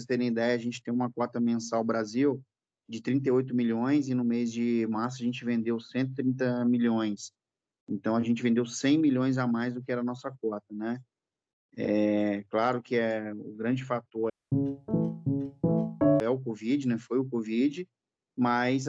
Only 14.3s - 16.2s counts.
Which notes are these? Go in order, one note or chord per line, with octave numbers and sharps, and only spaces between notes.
C#3
A3
E3
C#3
E3 A3
D3 C#5 E5